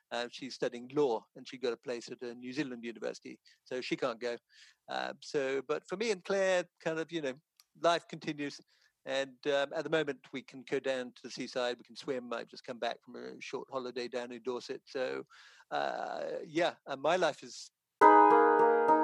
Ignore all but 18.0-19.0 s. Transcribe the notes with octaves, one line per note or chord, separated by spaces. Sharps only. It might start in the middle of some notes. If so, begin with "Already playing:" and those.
D#4 G#4 B4
A#3
A#3
D#4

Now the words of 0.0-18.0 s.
she's studying law, and she got a place at a New Zealand university, so she can't go. so, but for me and Claire, kind of, you know, life continues. And um, at the moment, we can go down to the seaside. We can swim. I've just come back from a short holiday down in Dorset. So, uh, yeah, my life has